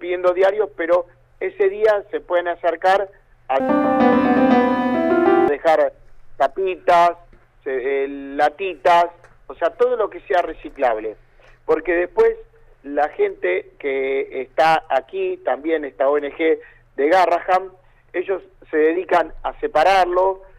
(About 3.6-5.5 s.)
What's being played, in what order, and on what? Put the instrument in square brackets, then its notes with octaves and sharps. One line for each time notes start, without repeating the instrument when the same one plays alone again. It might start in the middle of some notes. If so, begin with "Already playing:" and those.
Already playing: [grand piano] C4
D4
C4
B3
C4
B3
C4
B3
E4
F4
G4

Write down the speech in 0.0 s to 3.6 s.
pidiendo diarios, pero ese día se pueden acercar a